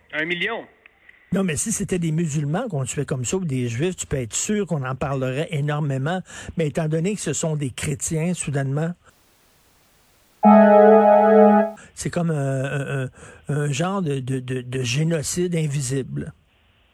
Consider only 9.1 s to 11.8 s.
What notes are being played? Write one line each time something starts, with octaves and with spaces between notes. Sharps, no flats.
G#3 A4 D#5 E5 F#5 G#5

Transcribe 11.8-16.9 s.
c'est comme un, genre de, de, de génocide invisible.